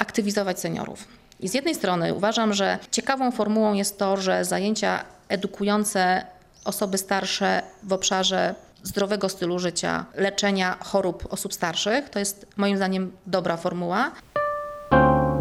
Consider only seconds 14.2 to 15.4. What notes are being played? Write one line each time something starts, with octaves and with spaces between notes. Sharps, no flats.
D5
D2 C4 C#4 F4 C5 G5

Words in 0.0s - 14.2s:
aktywizować seniorów. I z jednej strony uważam, że ciekawą formułą jest to, że zajęcia edukujące osoby starsze w obszarze zdrowego stylu życia, leczenia chorób osób starszych, to jest moim zdaniem dobra formuła.